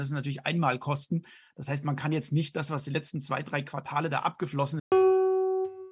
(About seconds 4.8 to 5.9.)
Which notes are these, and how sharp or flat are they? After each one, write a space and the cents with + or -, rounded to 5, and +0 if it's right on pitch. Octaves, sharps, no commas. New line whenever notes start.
F#4 +35